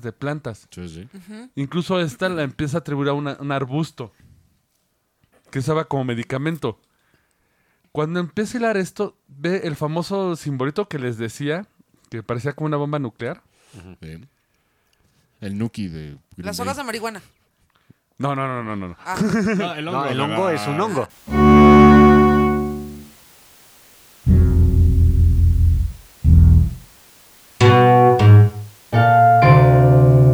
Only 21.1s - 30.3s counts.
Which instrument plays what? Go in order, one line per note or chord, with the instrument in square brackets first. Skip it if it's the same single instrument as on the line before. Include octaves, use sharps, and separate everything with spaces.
[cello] D2 F#4
[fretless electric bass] E1 A#1 F2 F#3
E1 B1 E2
[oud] B2
G#2
[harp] A#2 A4 F5
D2 C3 C6 A6 D7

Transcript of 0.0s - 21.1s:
de plantas. Sí, sí. Incluso esta la empieza a atribuir a una- un arbusto que usaba como medicamento. Cuando empieza a hilar esto, ve el famoso simbolito que les decía, que parecía como una bomba nuclear. El Nuki de. Green Las Day. hojas de marihuana. No, no, no, no, no. no. Ah, No, el hongo. No, el la- hongo es un hongo.